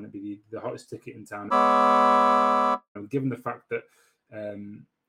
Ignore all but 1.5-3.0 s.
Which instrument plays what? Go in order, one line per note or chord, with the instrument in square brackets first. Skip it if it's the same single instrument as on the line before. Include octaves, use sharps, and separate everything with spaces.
[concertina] G#3 B3 C#5 B5 D6 E6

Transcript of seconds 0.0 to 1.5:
It'll be the, the hottest ticket in town.